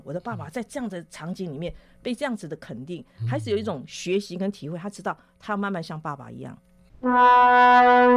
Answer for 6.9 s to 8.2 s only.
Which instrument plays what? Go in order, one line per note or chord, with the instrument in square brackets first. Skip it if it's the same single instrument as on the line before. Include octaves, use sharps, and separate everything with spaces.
[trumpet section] B3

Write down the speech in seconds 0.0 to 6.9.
我的爸爸在这样的场景里面被这样子的肯定，孩子有一种学习跟体会，他知道他要慢慢像爸爸一样。